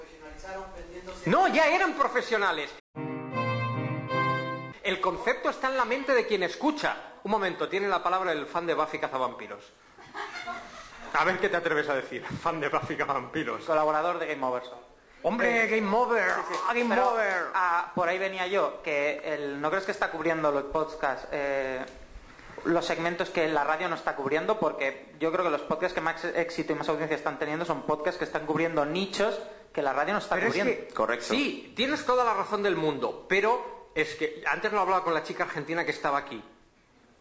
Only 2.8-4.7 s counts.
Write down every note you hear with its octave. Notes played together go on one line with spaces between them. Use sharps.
C3 D#3
A#2 C5
C3 D#3
C3 E3 C5